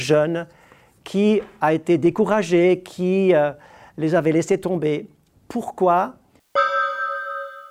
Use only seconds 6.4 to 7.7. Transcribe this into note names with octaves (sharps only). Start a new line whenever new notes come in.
C#5 D#6 E6 G6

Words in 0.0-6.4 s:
jeune qui a été découragé, qui euh, les avait laissés tomber? Pourquoi?